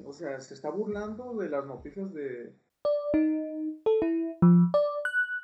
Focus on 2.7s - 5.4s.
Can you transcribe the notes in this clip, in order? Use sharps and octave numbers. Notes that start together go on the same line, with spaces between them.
D5
D#4
A4
E4
F3
D5
F#6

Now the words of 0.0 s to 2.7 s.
O sea, se está burlando de las noticias de,